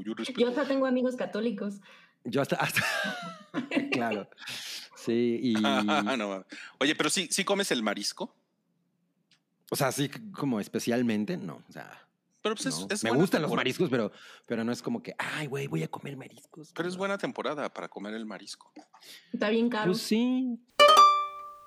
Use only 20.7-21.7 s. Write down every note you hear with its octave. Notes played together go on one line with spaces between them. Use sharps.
D5
D#5
D6